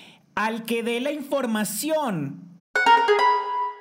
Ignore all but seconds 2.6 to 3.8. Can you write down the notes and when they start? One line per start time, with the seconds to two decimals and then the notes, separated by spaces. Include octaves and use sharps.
2.76 F#5
2.86 A#4
2.97 A#4
3.08 G#4
3.19 B5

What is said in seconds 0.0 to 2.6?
al que dé la información